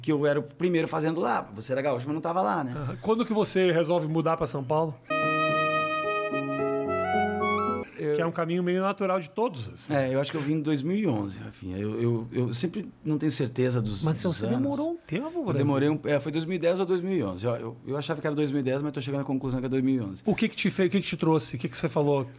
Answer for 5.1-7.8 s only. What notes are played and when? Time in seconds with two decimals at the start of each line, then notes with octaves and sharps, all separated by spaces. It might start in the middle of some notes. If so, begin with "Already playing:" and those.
Already playing: D#3 C#4 D#5
5.23 D#3
5.49 D#3
5.77 D#4
6.04 G#4
6.31 C#3 D#5
6.47 D#5
6.58 G#4 E5
6.86 F#2 E5
7.04 F#5
7.13 G#3
7.40 G#3 C#6
7.58 E6
7.67 B3